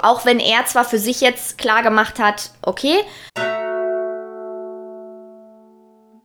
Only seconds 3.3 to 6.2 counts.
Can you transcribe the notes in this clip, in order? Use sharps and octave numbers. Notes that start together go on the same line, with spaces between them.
A3 F#4 E5 A#5